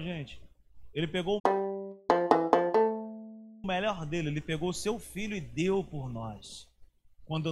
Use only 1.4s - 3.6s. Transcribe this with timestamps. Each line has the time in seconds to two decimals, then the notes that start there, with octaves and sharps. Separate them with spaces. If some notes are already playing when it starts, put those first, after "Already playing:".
1.45 G3
2.10 F3
2.31 E3
2.53 F3
2.74 A3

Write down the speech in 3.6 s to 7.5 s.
melhor dele, ele pegou o seu filho e deu por nós. Quando